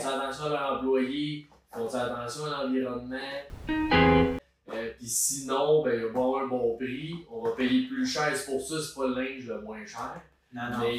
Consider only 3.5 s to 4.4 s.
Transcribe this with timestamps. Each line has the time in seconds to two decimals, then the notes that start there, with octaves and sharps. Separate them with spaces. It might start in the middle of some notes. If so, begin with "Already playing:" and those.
3.69 D#4
3.91 E2 C4 G4 G#4 B4 G#5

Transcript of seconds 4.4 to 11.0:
Euh, Puis sinon, ben, il va avoir un bon prix, on va payer plus cher. C'est pour ça que c'est pas le linge le moins cher. Non, non. mais